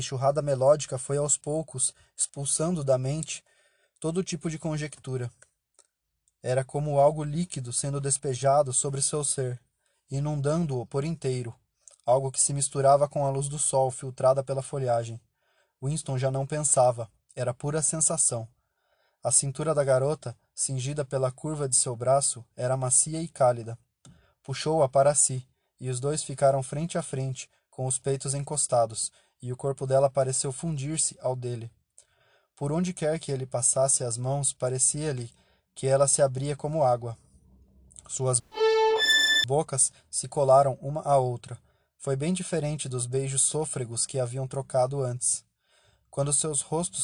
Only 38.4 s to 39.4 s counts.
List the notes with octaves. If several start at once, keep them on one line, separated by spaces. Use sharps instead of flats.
A4
A6